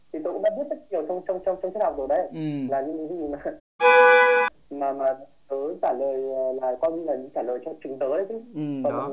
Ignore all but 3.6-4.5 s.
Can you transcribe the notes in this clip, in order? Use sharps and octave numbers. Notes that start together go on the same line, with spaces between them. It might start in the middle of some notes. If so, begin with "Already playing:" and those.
B4 G#5 D6